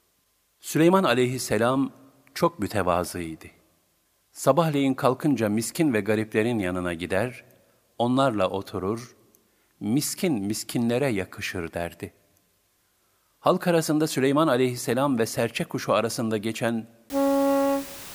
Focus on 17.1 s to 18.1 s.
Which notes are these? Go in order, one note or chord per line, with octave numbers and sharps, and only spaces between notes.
C#4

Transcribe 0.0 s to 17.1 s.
Süleyman aleyhisselam çok mütevazıydı. Sabahleyin kalkınca miskin ve gariplerin yanına gider, onlarla oturur, miskin miskinlere yakışır derdi. Halk arasında Süleyman aleyhisselam ve serçe kuşu arasında geçen